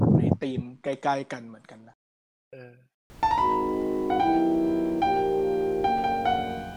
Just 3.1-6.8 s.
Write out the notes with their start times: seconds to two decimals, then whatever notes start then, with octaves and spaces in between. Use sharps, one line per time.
3.23 A5
3.31 A#5
3.38 D#3 G#3 C4 D#4 F#4 B5
4.10 F#5
4.20 D#3 F#3 B3 E4 G4 G5
5.01 A#2 F3 A#3 D#4 G4 G5
5.84 D2 C#3 F#3 A#3 G5
6.04 G5
6.25 F#5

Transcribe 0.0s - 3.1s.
ในธีมใกล้ๆกันเหมือนกันนะำเออ